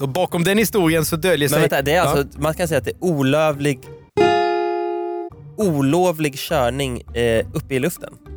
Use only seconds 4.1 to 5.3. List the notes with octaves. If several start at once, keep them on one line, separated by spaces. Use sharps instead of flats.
F4 G#4